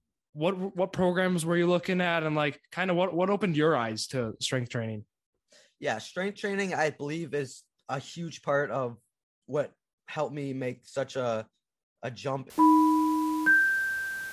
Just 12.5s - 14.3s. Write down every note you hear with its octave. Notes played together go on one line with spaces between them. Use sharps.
D#4 B5
G6